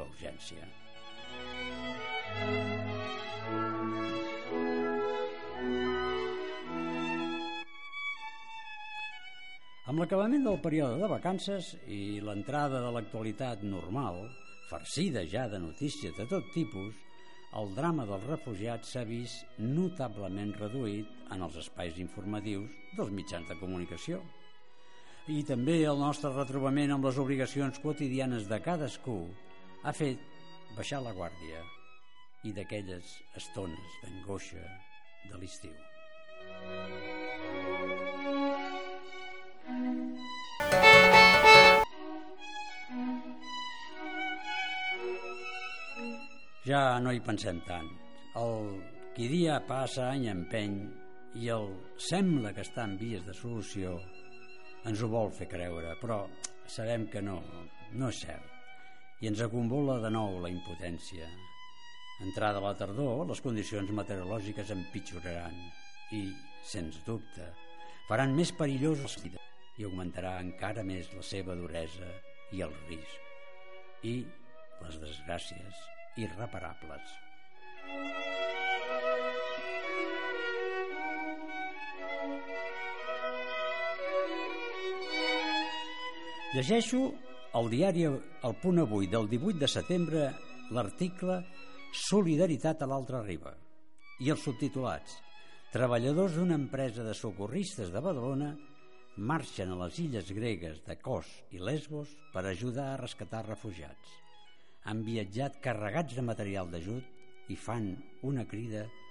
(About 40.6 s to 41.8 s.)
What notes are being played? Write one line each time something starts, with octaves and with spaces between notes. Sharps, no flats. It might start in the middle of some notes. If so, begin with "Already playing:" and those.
Already playing: D4
F#3
A4
F#3
A3 A4
D4
A4
F#3